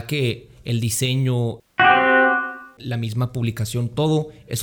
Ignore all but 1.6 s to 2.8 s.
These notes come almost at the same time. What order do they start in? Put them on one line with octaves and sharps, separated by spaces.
F#4 G4 C4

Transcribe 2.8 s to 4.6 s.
la misma publicación, todo es